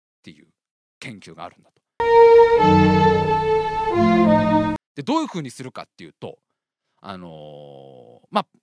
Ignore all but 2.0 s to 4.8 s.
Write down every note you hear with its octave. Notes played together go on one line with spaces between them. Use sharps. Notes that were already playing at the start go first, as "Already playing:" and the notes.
Already playing: A#4
F#2 D#3 A4
A4
A2 F3 F4
D#4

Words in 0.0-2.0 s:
っていう研究があるんだと。